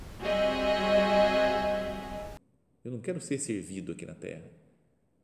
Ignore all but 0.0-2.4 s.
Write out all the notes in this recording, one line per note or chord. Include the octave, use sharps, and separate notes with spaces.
G3 C4 F#4 G#4 D#5 E5